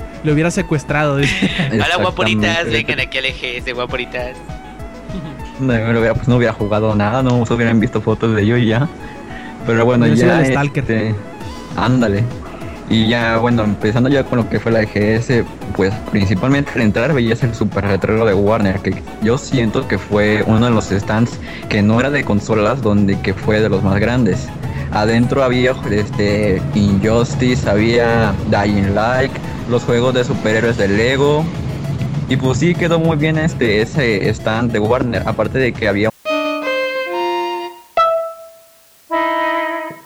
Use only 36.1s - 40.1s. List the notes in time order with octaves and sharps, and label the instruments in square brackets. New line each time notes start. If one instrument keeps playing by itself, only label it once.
[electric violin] D4 D#5
C5
F4 A#5
[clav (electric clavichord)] E5
[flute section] D#4 E4 D#5